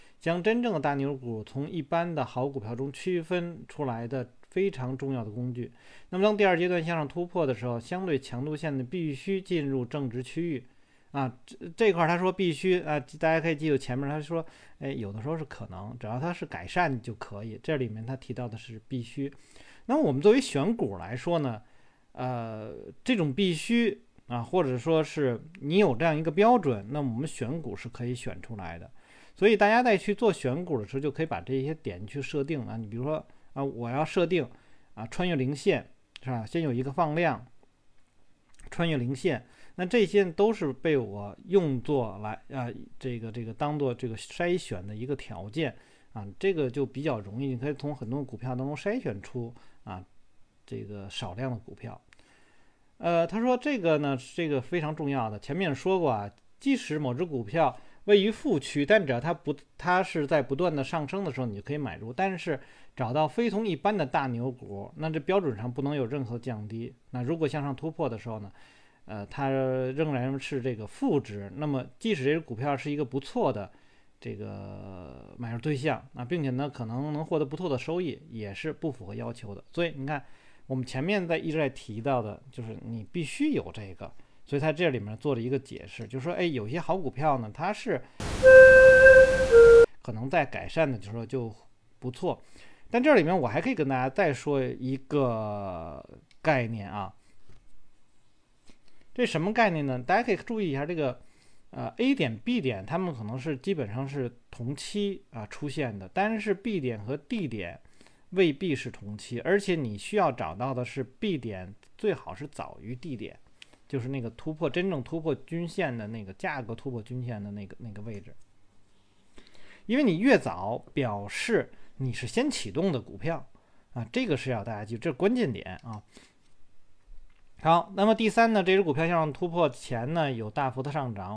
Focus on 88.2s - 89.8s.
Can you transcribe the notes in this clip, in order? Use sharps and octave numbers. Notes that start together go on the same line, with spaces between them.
C5
A#4